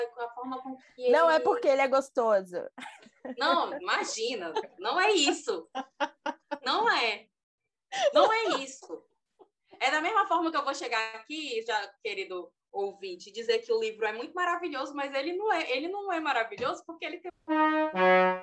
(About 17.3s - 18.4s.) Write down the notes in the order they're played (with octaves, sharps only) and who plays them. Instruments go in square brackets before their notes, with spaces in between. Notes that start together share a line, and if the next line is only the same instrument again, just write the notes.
[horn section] D#4
F#3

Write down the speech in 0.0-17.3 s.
a forma com que Não é porque ele é gostoso. Não, imagina. Não é isso. Não é. Não é isso. É da mesma forma que eu vou chegar aqui, já, querido ouvinte, dizer que o livro é muito maravilhoso, mas ele não é, ele não é maravilhoso porque ele tem